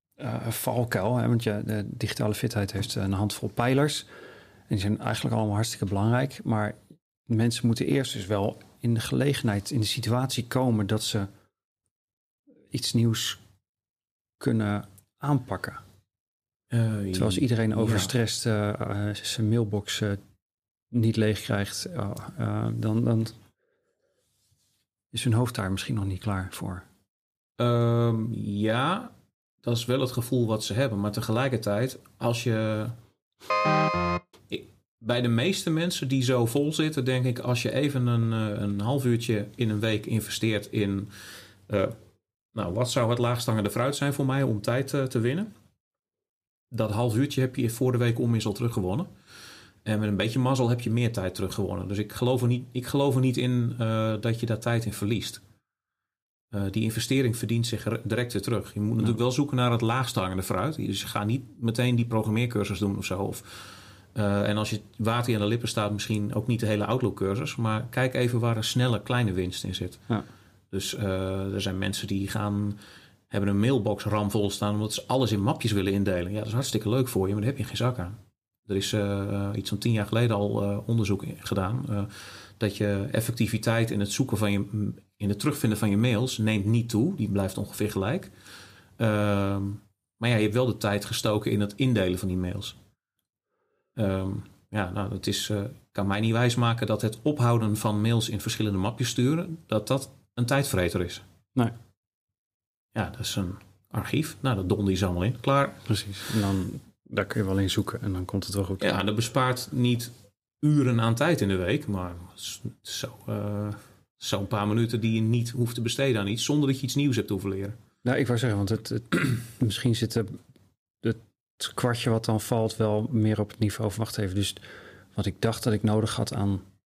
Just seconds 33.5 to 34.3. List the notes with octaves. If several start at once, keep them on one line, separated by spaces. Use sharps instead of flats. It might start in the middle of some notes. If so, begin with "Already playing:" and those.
Already playing: C5 D#5
D#3 G3
F2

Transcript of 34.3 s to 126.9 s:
bij de meeste mensen die zo vol zitten, denk ik, als je even een, eh, een half uurtje in een week investeert in, uh, nou, wat zou het laagstangende fruit zijn voor mij om tijd uh, te winnen? Dat half uurtje heb je voor de week om is al teruggewonnen. En met een beetje mazzel heb je meer tijd teruggewonnen. Dus ik geloof er niet, ik geloof er niet in uh, dat je daar tijd in verliest. Uh, die investering verdient zich direct weer terug. Je moet natuurlijk wel zoeken naar het laagst hangende fruit. Dus ga niet meteen die programmeercursus doen of zo. Of, uh, en als je water aan de lippen staat, misschien ook niet de hele Outlook-cursus. Maar kijk even waar een snelle kleine winst in zit. Ja. Dus er zijn mensen die gaan, hebben een mailbox ramvol staan omdat ze alles in mapjes willen indelen. Ja, dat is hartstikke leuk voor je, maar daar heb je geen zak aan. Er is iets van tien jaar geleden al onderzoek gedaan dat je effectiviteit in het zoeken van je, in het terugvinden van je mails neemt niet toe. Die blijft ongeveer gelijk. Ehm, maar ja, je hebt wel de tijd gestoken in het indelen van die mails. Ehm, ja, nou, dat is, kan mij niet wijsmaken dat het ophouden van mails in verschillende mapjes sturen, dat dat een tijdvreter is. Nee. Ja, dat is een archief. Nou, dat donder je allemaal in. Klaar. Precies. En dan, daar kun je wel in zoeken en dan komt het wel goed. Ja, dat bespaart niet uren aan tijd in de week. Maar zo, uh, zo'n paar minuten die je niet hoeft te besteden aan iets. Zonder dat je iets nieuws hebt hoeven leren. Nou, ik wou zeggen, want het, het misschien zit het, het kwartje wat dan valt wel meer op het niveau van wacht even. Dus wat ik dacht dat ik nodig had aan